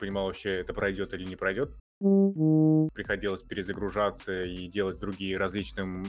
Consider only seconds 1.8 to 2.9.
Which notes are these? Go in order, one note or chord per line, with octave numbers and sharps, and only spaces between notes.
G3
D#3